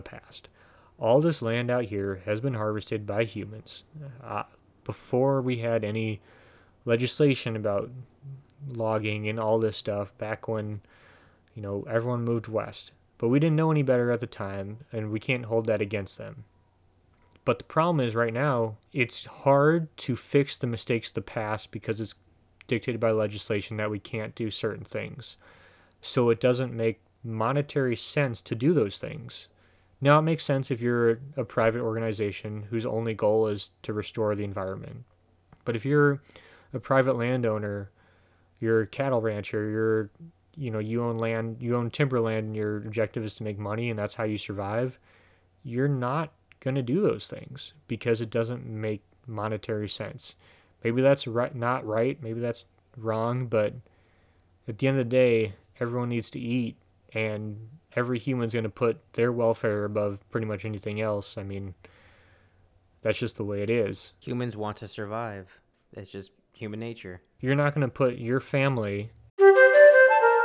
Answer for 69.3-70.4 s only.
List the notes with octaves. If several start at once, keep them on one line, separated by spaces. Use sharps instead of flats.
G4
C5
D5
C5
A5
A#4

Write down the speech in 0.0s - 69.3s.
past. All this land out here has been harvested by humans. Uh, before we had any legislation about logging and all this stuff back when you know everyone moved west but we didn't know any better at the time and we can't hold that against them but the problem is right now it's hard to fix the mistakes of the past because it's dictated by legislation that we can't do certain things. So it doesn't make monetary sense to do those things. Now, it makes sense if you're a private organization whose only goal is to restore the environment. But if you're a private landowner, you're a cattle rancher, you're, you know, you own land, you own timberland, and your objective is to make money and that's how you survive, you're not going to do those things because it doesn't make monetary sense. Maybe that's right, not right. Maybe that's wrong. But at the end of the day, everyone needs to eat, and every human's going to put their welfare above pretty much anything else. I mean, that's just the way it is. Humans want to survive. It's just human nature. You're not going to put your family